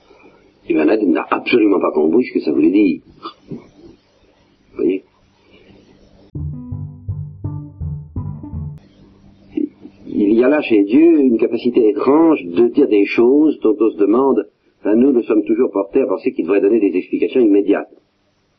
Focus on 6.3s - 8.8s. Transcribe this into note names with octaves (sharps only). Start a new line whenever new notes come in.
E2 D3 D4
B3
G2 D3
G2 D3
G2 D3 D4
E2 D3
G2 D3 B3
G3
A3
D4
E2 D3 A3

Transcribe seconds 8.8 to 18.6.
Il y a là chez Dieu une capacité étrange de dire des choses dont on se demande, ben nous, nous sommes toujours portés à penser qu'il devrait donner des explications immédiates.